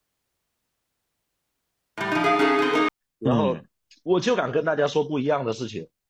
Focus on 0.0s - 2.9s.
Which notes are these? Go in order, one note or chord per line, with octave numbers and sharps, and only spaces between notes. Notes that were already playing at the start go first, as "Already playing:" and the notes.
A2 G3
F3 D#4
G#4 F5
C#4 D#4 G#4 A4
C4 G#4
A#3 D#4 A#4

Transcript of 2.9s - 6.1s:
然后我就敢跟大家说不一样的事情，